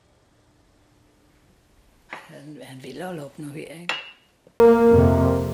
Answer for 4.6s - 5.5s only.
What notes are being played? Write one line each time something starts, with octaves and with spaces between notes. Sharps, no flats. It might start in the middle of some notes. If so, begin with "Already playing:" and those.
Already playing: A#3
F2 C3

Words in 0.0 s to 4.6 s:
Han, han vil holde op nu her, ikke?